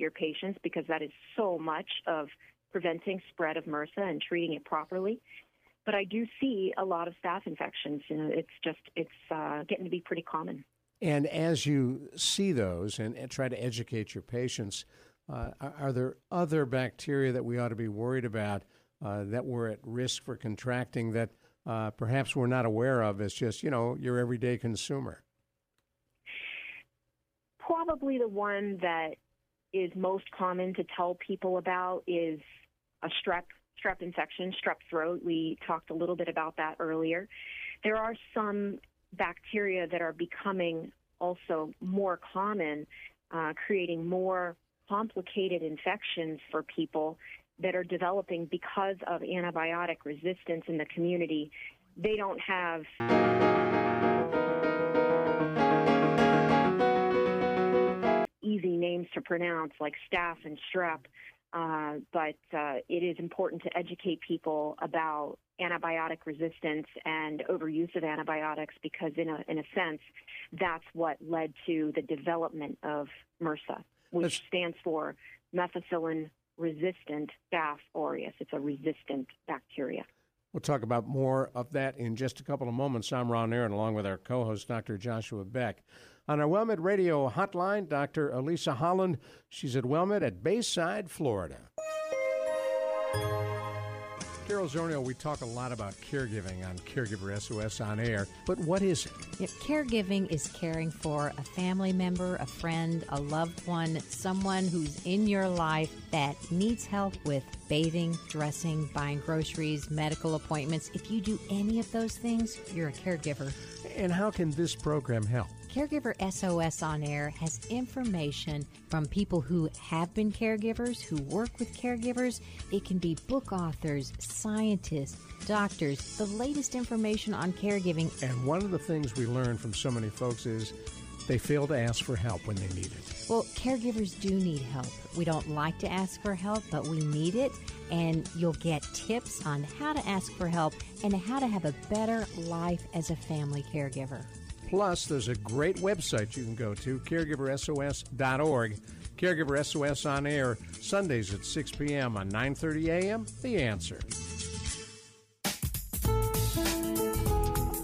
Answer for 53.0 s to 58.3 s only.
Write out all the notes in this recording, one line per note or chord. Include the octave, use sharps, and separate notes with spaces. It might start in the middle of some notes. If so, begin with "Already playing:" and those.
Already playing: A#2
F#3 A#3 D#4 G#4
A#2
F#3 A#3 D#4 G#4
A#2
F#3 A#3 D#4 G#4
A#2
F#3 A#3 D#4 G#4
E3
B3 D#4 A#4
E3
B3 D#4 A#4
E3
B3 D#4 A#4
E3
B3 D#4 A#4
D#3
A#3 C#4 G#4
D#3
A#3 C#4 G#4
D#3
A#3 C#4 G#4
D#3
A#3 C#4 G#4
F#3
B3 F#4
F#3
B3 F#4
F#3
B3 F#4
F#3
B3 F#4
F#3
A#3 E4 G#4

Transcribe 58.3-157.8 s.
easy names to pronounce like staph and strep, uh, but uh, it is important to educate people about antibiotic resistance and overuse of antibiotics because, in a, in a sense, that's what led to the development of MRSA which That's, stands for methicillin resistant Staph aureus. It's a resistant bacteria. We'll talk about more of that in just a couple of moments. I'm Ron Aaron, along with our co host, Dr. Joshua Beck. On our WellMed Radio hotline, Dr. Elisa Holland. She's at WellMed at Bayside, Florida. Carol Zernial, we talk a lot about caregiving on Caregiver SOS on air, but what is it? Yeah, caregiving is caring for a family member, a friend, a loved one, someone who's in your life that needs help with bathing, dressing, buying groceries, medical appointments. If you do any of those things, you're a caregiver. And how can this program help? Caregiver SOS on Air has information from people who have been caregivers, who work with caregivers. It can be book authors, scientists, doctors, the latest information on caregiving. And one of the things we learn from so many folks is they fail to ask for help when they need it. Well, caregivers do need help. We don't like to ask for help, but we need it. And you'll get tips on how to ask for help and how to have a better life as a family caregiver. Plus, there's a great website you can go to, caregiversos.org. Caregiver SOS on air Sundays at 6 p.m. on 9:30 a.m. The Answer.